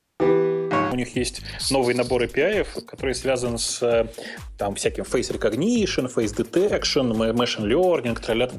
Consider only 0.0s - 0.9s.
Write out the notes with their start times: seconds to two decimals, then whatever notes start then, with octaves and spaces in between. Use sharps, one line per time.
0.20 E3 B3 G4
0.71 A#1 G#2 C#5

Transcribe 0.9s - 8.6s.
у них есть новый набор API, который связан с э, там всяким face recognition, face detection, machine learning,